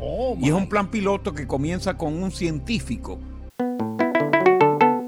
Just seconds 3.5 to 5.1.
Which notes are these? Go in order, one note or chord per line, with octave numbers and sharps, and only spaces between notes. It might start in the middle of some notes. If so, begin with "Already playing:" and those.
B3
A2
B3 E4
E4
D3
E4
F#3
F#4
D3 A4
B3 A4